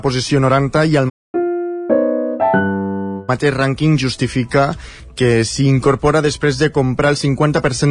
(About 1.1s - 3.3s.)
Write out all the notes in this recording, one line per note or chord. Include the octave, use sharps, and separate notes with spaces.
F4
B3 D#4 C5 C#5
E5 G5 A5
G2 F#6